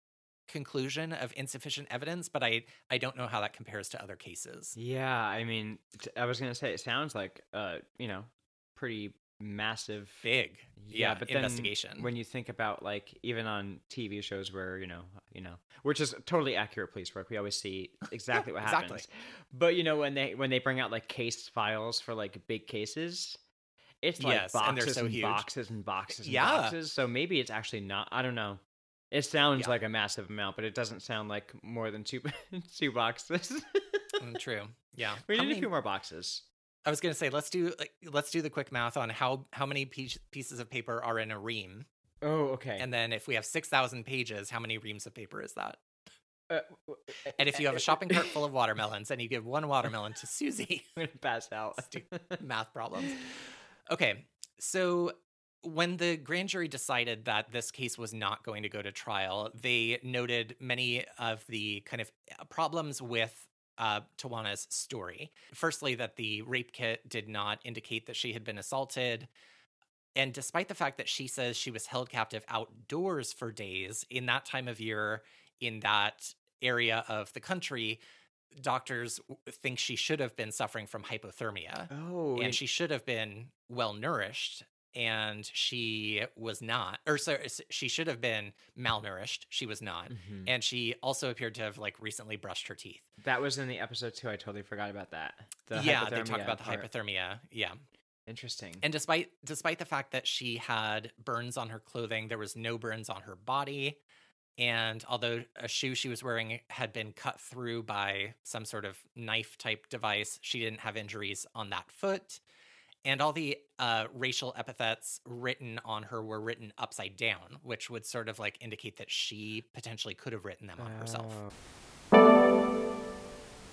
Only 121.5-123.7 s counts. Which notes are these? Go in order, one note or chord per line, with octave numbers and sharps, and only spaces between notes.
G3 A3 B3 A4 D5